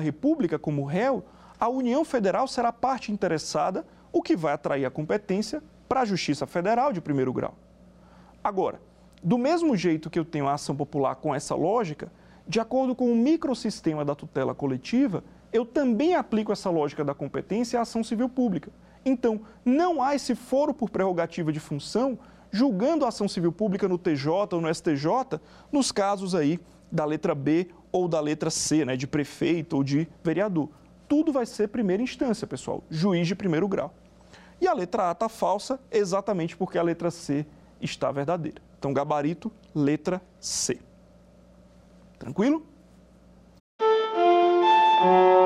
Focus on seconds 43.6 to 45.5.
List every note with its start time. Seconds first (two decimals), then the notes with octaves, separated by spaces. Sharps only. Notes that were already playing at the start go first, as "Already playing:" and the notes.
43.81 A4
44.16 F4
44.64 A5
45.01 F#3